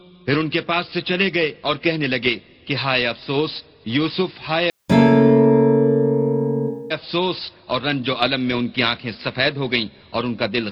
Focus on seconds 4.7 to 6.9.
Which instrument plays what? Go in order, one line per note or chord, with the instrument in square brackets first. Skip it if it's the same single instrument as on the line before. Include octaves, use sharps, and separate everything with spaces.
[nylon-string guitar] C#3 A3 A#3 E4 A4 F5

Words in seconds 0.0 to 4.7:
پھر ان کے پاس سے چلے گئے اور کہنے لگے کہ ہائے افسوس یوسف ہائے